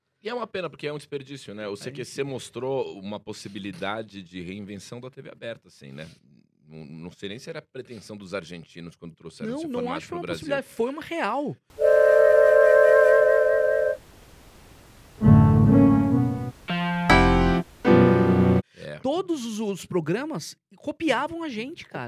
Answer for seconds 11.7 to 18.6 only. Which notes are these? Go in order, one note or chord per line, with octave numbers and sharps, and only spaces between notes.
A4 C5 D5 D#5
A1 F#2 D3 A3
F#2 A3 A#3 C#4
B2 B3
F3
F1 C4 E4 G4 F#5
F#2 B2 F3 G3 B3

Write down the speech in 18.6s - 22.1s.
É. Todos os, os programas copiavam a gente, cara.